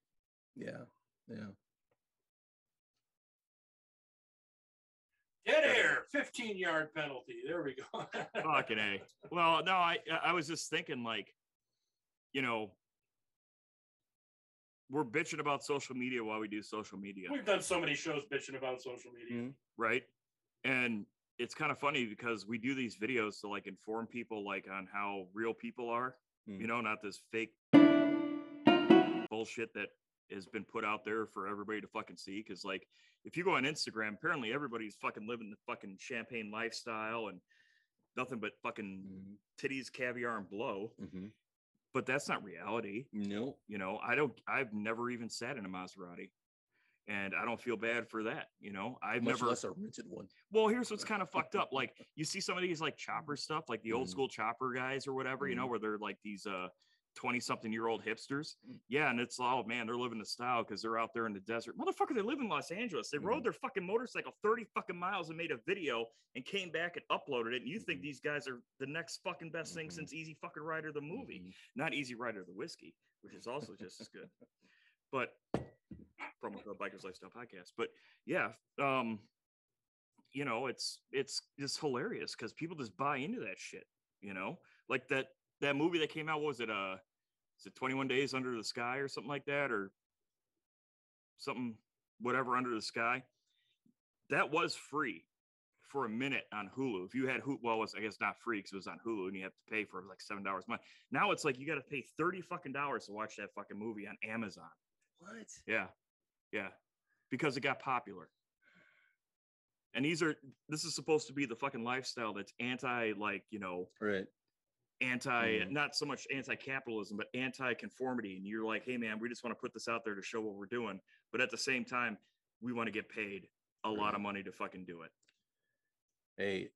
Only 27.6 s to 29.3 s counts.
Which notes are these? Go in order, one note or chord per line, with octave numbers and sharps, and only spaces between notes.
D4 E4
D#4 F4
E4 F#4